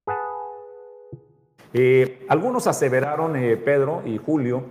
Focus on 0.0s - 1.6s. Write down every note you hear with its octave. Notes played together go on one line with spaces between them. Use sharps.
G#4 B4 F#5 A5